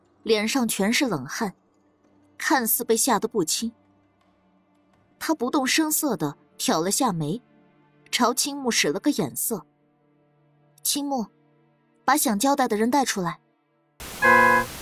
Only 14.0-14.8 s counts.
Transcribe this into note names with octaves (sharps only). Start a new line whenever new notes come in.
A#2 B4 C5 G#5 B5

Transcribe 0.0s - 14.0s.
脸上全是冷汗，看似被吓得不轻。他不动声色的挑了下眉，朝青木使了个眼色。青木，把想交代的人带出来。